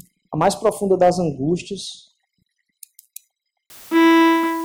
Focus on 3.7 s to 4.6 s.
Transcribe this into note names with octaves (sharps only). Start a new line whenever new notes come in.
E4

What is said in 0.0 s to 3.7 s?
a mais profunda das angústias